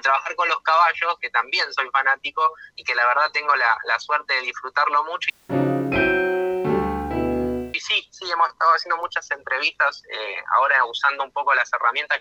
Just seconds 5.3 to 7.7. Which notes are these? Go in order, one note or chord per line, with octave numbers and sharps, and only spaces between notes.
C#3 F3 F#3 D4 D#4
F#3 C4 E4 G6 D7 D#7
D2 G3 A3
B2 E4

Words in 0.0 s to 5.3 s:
trabajar con los caballos, que también soy fanático y que la verdad tengo la, la suerte de disfrutarlo mucho.